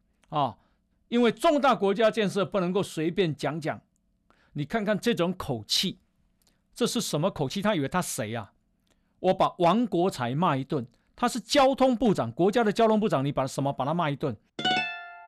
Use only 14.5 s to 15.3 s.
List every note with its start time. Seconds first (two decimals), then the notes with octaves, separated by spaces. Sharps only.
14.59 F5
14.65 F#5
14.71 F5
14.76 A5